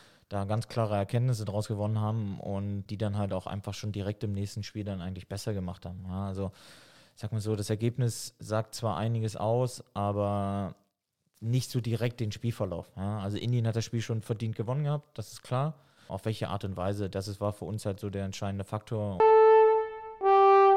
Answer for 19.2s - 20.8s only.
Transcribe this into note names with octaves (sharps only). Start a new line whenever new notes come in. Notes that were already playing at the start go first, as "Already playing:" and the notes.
Already playing: A4
G4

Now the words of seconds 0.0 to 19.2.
da ganz klare Erkenntnisse draus gewonnen haben und die dann halt auch einfach schon direkt im nächsten Spiel dann eigentlich besser gemacht haben. Ja, also ich sag mal so, das Ergebnis sagt zwar einiges aus, aber nicht so direkt den Spielverlauf. Ja. Also Indien hat das Spiel schon verdient gewonnen gehabt, das ist klar. Auf welche Art und Weise, das ist, war für uns halt so der entscheidende Faktor